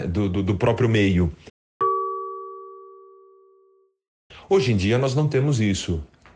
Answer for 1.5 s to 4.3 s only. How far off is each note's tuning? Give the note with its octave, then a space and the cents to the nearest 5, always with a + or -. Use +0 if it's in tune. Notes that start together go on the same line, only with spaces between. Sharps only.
G4 -30 A#4 -40 D6 -45